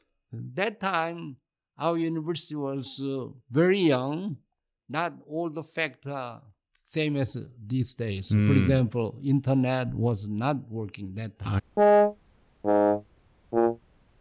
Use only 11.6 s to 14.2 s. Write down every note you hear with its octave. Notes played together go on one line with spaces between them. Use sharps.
G#3
G#2
A#2